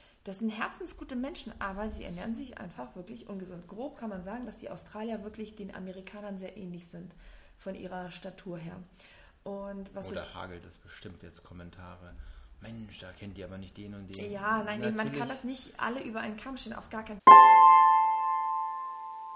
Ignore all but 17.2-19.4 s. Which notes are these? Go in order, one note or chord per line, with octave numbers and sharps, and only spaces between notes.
A5 C6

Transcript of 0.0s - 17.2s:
das sind herzensgute Menschen, aber sie ernähren sich einfach wirklich ungesund. Grob kann man sagen, dass die Australier wirklich den Amerikanern sehr ähnlich sind von ihrer Statur her. Und was so- Oder hagelt es bestimmt jetzt Kommentare. Mensch, da kennt ihr aber nicht den und den. ja, nein, man Natürlich, kann das nicht alle über einen Kamm stellen, auf gar keinen